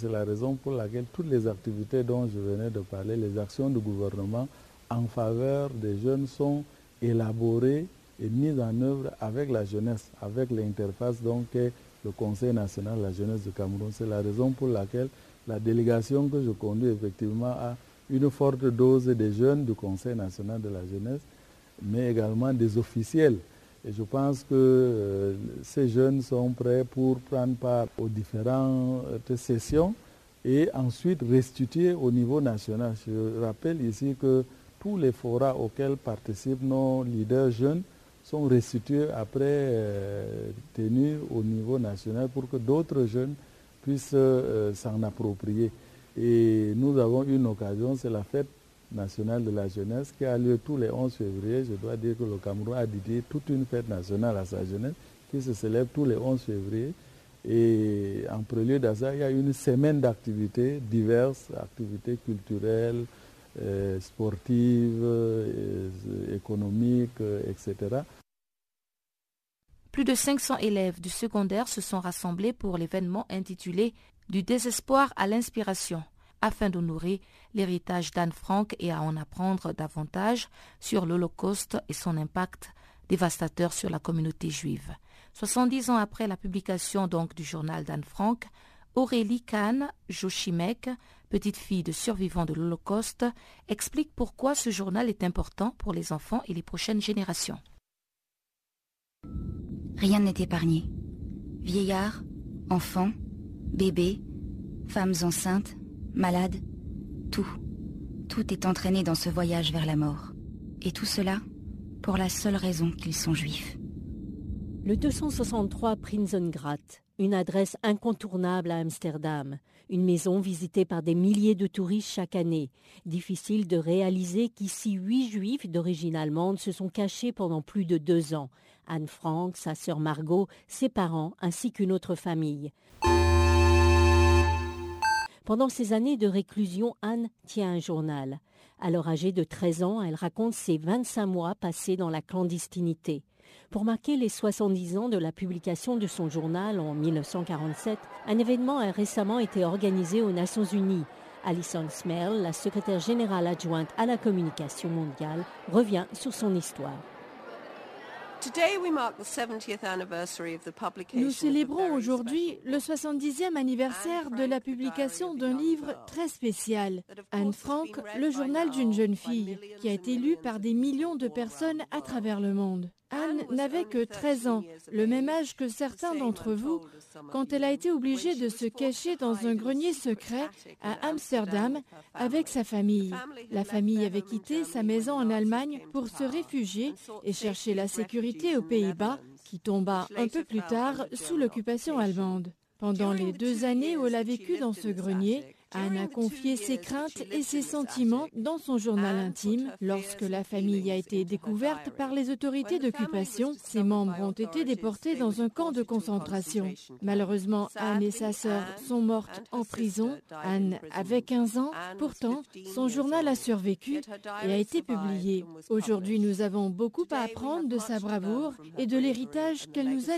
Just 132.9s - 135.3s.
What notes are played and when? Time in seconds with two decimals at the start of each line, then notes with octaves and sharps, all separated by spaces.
133.02 E2 F4 A5
135.02 A5 G6